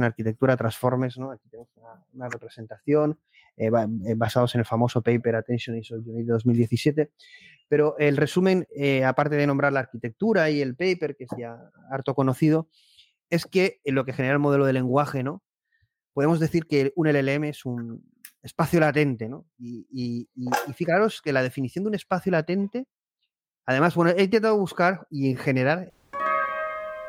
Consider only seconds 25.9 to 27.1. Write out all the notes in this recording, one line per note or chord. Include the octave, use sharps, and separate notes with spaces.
C#5
D#5
C5